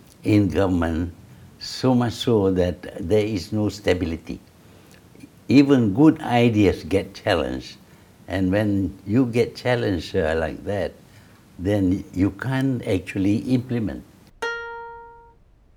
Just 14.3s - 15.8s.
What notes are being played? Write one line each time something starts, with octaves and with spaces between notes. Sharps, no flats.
A#4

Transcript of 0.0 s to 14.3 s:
in government, so much so that there is no stability. Even good ideas get challenged And when you get challenged uh, like that, then you can't actually implement